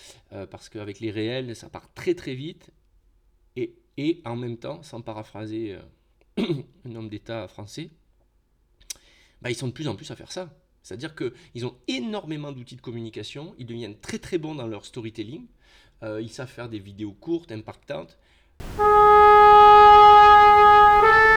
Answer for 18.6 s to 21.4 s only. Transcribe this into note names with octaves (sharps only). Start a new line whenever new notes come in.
G#4
A4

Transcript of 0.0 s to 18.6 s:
euh, parce qu'avec les réels, ça part très très vite. Et, et en même temps, sans paraphraser un homme d'État français, bah, ils sont de plus en plus à faire ça. C'est-à-dire qu'ils ont énormément d'outils de communication, ils deviennent très très bons dans leur storytelling, ils savent faire des vidéos courtes, impactantes,